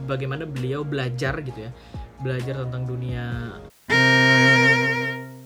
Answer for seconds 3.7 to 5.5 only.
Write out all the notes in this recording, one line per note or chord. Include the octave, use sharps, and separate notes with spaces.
C3 A#4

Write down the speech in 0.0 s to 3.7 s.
bagaimana beliau belajar gitu ya. Belajar tentang dunia